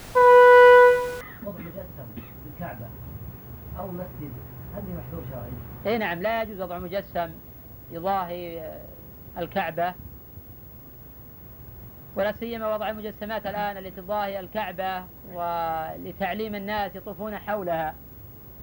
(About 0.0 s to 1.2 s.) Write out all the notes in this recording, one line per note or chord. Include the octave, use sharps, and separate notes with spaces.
B4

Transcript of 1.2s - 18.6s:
وضع مجسم الكعبة أو مسجد هل محذور شرعي؟ اي نعم لا يجوز وضع مجسم يضاهي آه، الكعبة. ولا سيما وضع المجسمات الآن التي تضاهي الكعبة ولتعليم الناس يطوفون حولها.